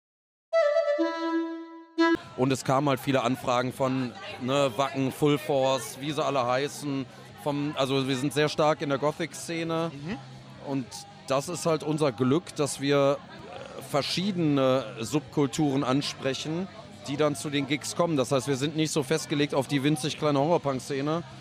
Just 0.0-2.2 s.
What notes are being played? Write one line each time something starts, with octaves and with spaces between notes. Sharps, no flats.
E5
D5
E5
D5
E4
E4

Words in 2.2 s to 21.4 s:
Und es kamen halt viele Anfragen von ne, Wacken, Full Force, wie sie alle heißen. Vom, also wir sind sehr stark in der Gothic-Szene. Mhm. Und das ist halt unser Glück, dass wir äh, verschiedene Subkulturen ansprechen, die dann zu den Gigs kommen. Das heißt, wir sind nicht so festgelegt auf die winzig kleine Horrorpunk-Szene,